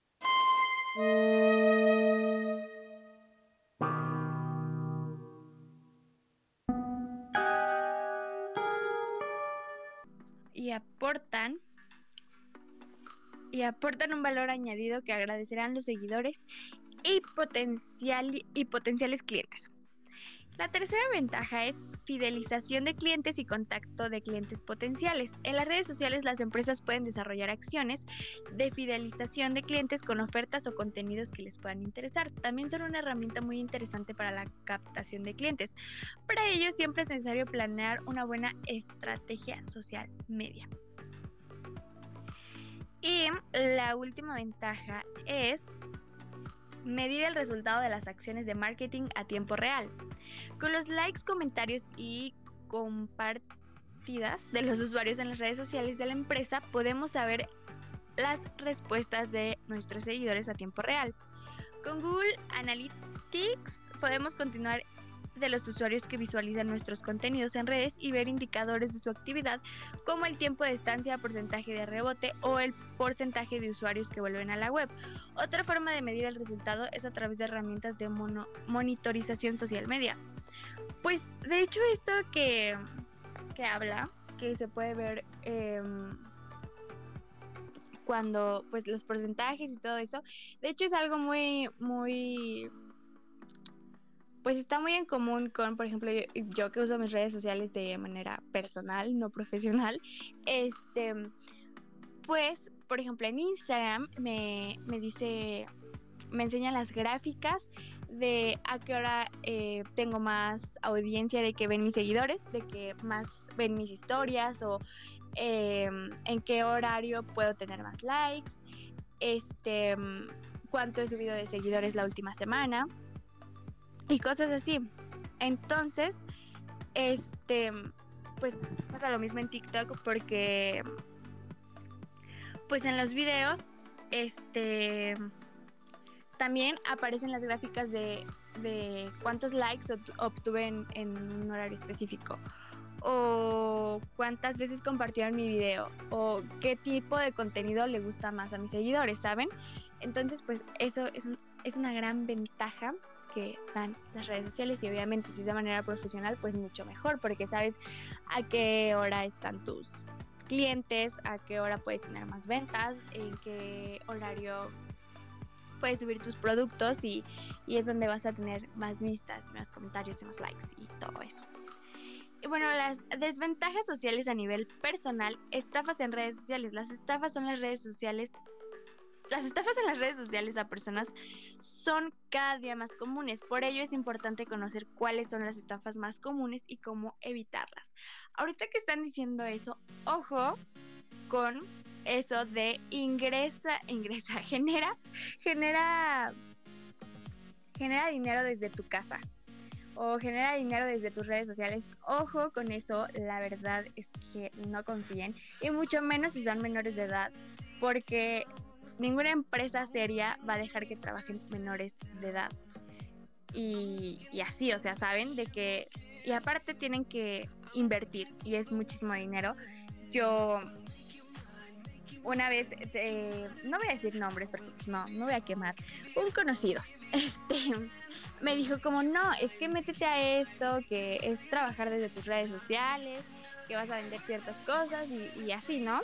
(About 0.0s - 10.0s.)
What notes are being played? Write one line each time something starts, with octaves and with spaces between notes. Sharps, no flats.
C6
A3 D#5
B2 D#3 G4
B3
G4 D#5 F#5 G#5
G#4 A#4
D5